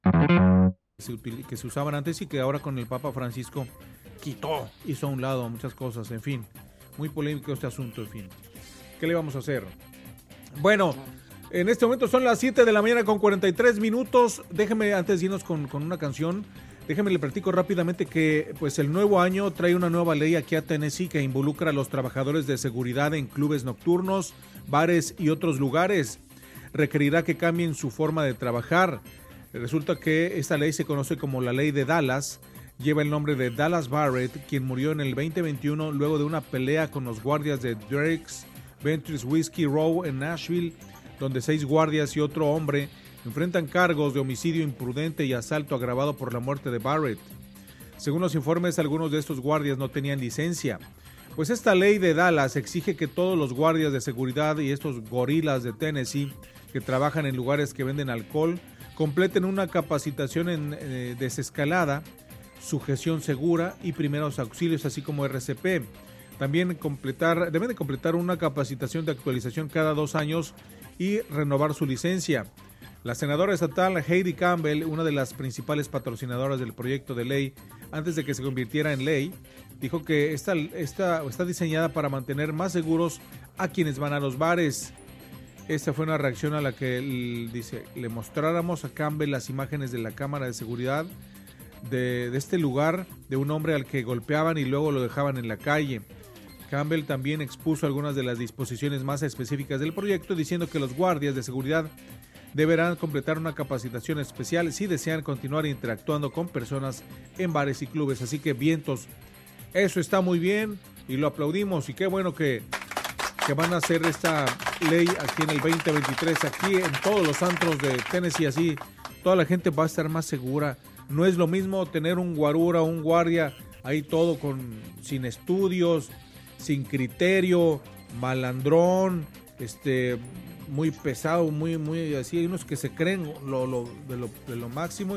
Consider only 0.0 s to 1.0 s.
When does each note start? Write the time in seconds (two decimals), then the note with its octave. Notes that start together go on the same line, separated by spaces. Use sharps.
0.06 F#2
0.14 E2
0.21 D3
0.29 F3
0.37 F#2